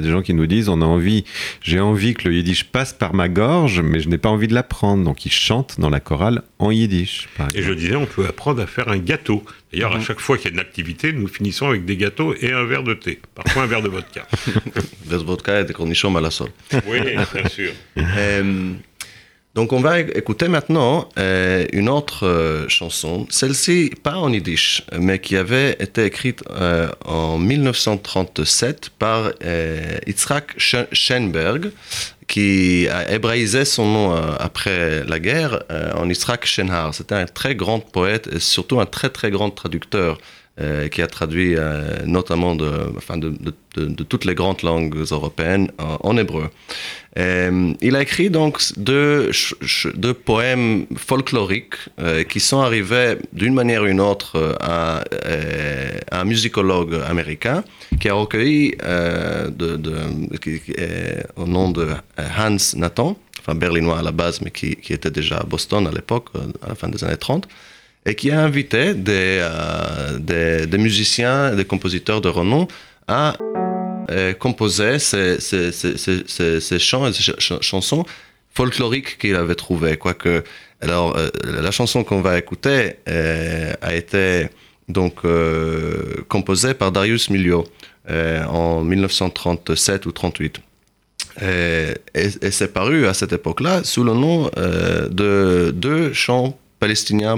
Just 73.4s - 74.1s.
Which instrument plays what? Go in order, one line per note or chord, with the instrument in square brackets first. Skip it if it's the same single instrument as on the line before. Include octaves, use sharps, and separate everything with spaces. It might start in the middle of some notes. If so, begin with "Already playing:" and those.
Already playing: [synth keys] A3 [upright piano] G4
[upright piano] F#3